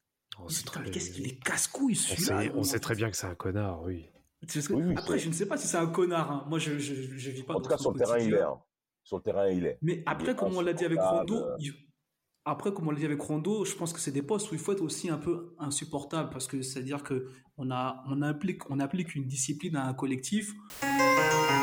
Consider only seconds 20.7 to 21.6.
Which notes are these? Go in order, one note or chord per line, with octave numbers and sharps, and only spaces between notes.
C#4
C5
D#3
A#4
C#3